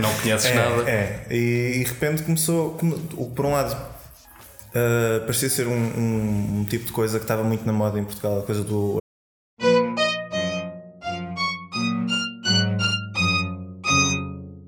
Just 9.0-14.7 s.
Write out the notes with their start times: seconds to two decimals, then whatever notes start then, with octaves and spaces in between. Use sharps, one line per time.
9.62 A#2 F3 B4
9.97 D#5
10.32 F#2 F3 D#5
11.03 F#2 F3 F5
11.38 C#6
11.73 A#2 F#3 D#6
12.09 F6
12.44 G#2 F#3 F#6
12.80 F6
13.15 F#2 F3 D#6
13.86 F2 C#3 F#3 D#6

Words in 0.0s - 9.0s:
não conheces é, nada. É, e, e de repente começou. Por um lado, uh, parecia ser um, um, um, tipo de coisa que estava muito na moda em Portugal, a coisa do